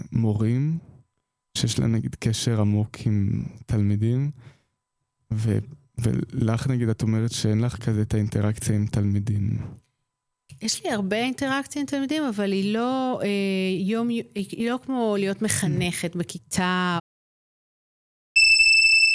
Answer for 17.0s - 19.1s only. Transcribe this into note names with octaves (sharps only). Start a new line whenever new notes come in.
E7